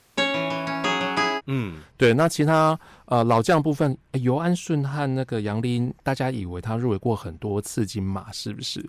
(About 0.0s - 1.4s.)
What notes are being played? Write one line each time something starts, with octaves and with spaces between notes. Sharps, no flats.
C#4 C#5
E3
E3
C#4
F#3 G#4
F#3
E4 G#4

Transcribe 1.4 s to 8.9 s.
嗯，对，那其他呃老将部分，诶尤安顺和那个杨林，大家以为他入围过很多次金马，是不是？